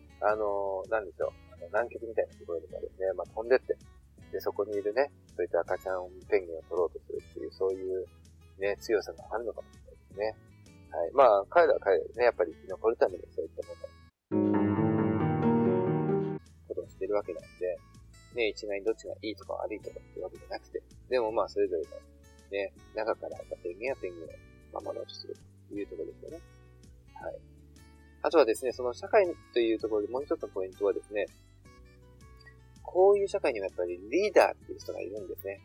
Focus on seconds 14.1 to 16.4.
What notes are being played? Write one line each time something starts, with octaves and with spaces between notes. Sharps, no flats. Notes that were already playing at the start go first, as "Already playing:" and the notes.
G#2 F#3
G2
A2 D#3
G2
A#2 D#3
A#3
F#3
D#3
G3